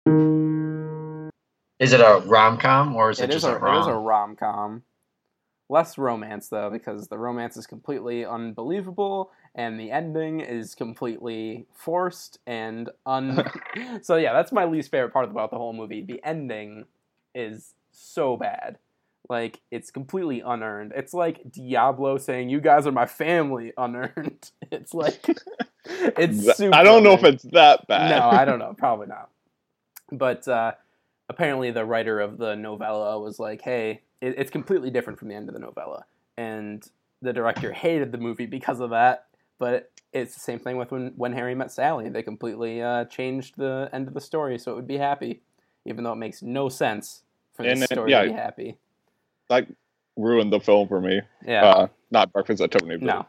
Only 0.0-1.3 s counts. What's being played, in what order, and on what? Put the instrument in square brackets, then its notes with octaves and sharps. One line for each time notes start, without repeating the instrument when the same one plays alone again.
[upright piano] D#3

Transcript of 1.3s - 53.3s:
Is it a rom com or is it, It is just a, a, it is a rom? rom com. Less romance though, because the romance is completely unbelievable, and the ending is completely forced and un. so yeah, that's my least favorite part about the whole movie. The ending is so bad, like it's completely unearned. It's like Diablo saying, "You guys are my family," unearned. It's like it's super. I don't know if it's that bad. No, I don't know. Probably not. But uh, apparently, the writer of the novella was like, "Hey, it, it's completely different from the end of the novella," and the director hated the movie because of that. But it's the same thing with when when Harry met Sally. They completely uh, changed the end of the story so it would be happy, even though it makes no sense for the story yeah. to be happy. That ruined the film for me. Yeah, Uh, not Breakfast at Tiffany, but No.